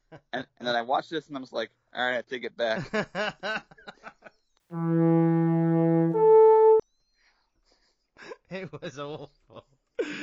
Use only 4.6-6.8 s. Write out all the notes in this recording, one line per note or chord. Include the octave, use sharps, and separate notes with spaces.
E3
A4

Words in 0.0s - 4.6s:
and, and then I watched this and I was like, all right, I take it back.